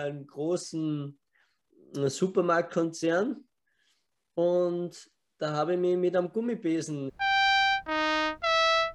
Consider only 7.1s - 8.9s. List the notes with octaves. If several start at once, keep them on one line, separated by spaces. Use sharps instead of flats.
G5
D#4
E5